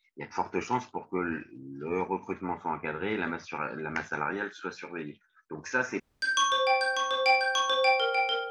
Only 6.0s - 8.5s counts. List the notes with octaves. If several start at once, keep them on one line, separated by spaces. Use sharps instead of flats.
G6
C#6
C5
G5
G6
C#6
C5
G5
G6
C#6
C5
G5
A#4
G5
A#4